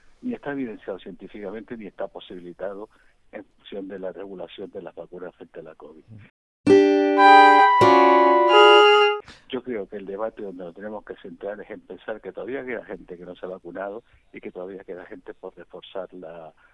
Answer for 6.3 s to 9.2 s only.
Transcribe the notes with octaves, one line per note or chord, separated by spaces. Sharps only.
D4 G4
G#4 G5 B5
C#4 F4 F#4 D5
G#4 F6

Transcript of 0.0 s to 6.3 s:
ni está evidenciado científicamente ni está posibilitado en función de la regulación de las vacunas frente a la COVID.